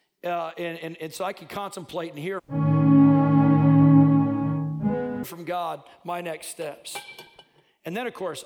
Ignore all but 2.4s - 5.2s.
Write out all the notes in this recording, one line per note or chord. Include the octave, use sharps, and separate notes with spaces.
A2 D#3 C#4
G#3 B3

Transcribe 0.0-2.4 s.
uh, and, and, and so I can contemplate and hear